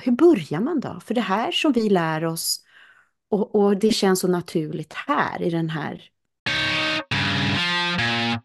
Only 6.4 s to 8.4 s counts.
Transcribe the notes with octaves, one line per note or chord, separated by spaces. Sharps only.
D#4 C#5
G2 C#3
F3
A#2